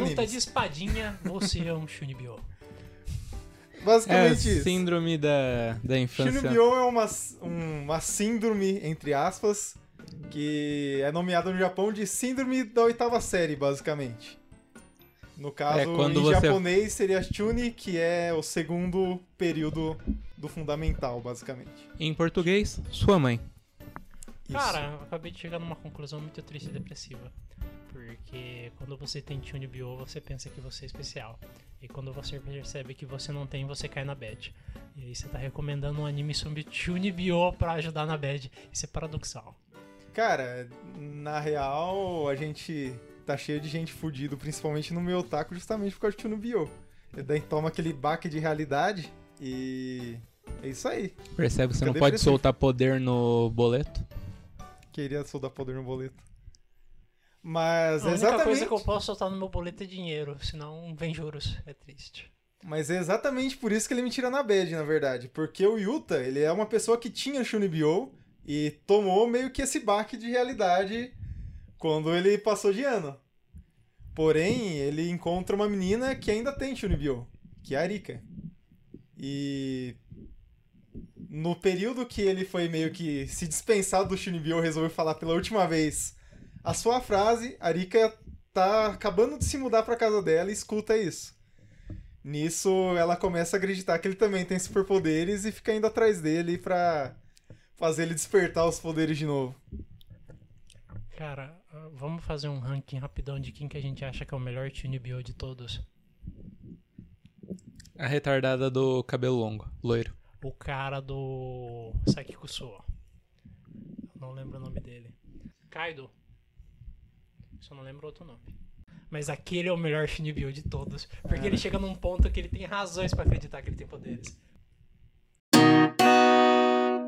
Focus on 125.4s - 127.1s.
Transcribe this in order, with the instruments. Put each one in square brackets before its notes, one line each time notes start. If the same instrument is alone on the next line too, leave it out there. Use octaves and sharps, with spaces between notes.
[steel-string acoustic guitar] B2 D#3 D#4
[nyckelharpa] B3 D#4 [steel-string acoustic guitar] F#4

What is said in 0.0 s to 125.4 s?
animes. de espadinha, você é um Shunibyo. É, Basicamente isso. síndrome da, da infância. Shinobyo é uma, uma síndrome, entre aspas, que é nomeada no Japão de síndrome da oitava série, basicamente. No caso, É, quando em você- japonês seria Chuni, que é o segundo período do fundamental, basicamente. Em português, sua mãe. Isso. Cara, eu acabei de chegar numa conclusão muito triste e depressiva. Porque quando você tem Chunibyo, você pensa que você é especial. E quando você percebe que você não tem, você cai na bad. E aí você tá recomendando um anime sobre Chunibyo pra ajudar na bad. Isso é paradoxal. Cara, na real, a gente tá cheio de gente fudido, principalmente no meu otaku, justamente por causa de Chunibyo. E daí toma aquele baque de realidade e. É isso aí. Percebe que você não pode depressivo. soltar poder no boleto? Queria soldar poder no boleto. Mas A única exatamente. coisa que eu posso soltar no meu boleto é dinheiro, senão vem juros. É triste. Mas é exatamente por isso que ele me tira na bad, na verdade. Porque o Yuta, ele é uma pessoa que tinha Shunibyo e tomou meio que esse baque de realidade quando ele passou de ano. Porém, ele encontra uma menina que ainda tem Shunibyo, que é a Arika. E no período que ele foi meio que se dispensar do Shunibyo, resolveu falar pela última vez a sua frase, a Arika tá acabando de se mudar pra casa dela e escuta isso. Nisso, ela começa a acreditar que ele também tem superpoderes e fica indo atrás dele pra fazer ele despertar os poderes de novo. Cara, vamos fazer um ranking rapidão de quem que a gente acha que é o melhor Tunibio de todos. A retardada do cabelo longo, loiro. O cara do Sakikusuo. Não lembro o nome dele. Kaido. Só não lembro outro nome. Mas aquele é o melhor Shinibyo de todos. Porque ele chega num ponto que ele tem razões pra acreditar que ele tem poderes.